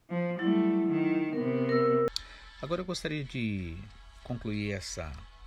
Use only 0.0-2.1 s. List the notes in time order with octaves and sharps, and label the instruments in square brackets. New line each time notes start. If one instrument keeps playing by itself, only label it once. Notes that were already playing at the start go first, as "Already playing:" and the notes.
[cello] F3
[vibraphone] F#3 E4 [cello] G3 A3
[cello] D#3
[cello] C3 B3 [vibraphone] A#4
[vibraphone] A#4 E6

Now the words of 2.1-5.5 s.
Agora eu gostaria de concluir essa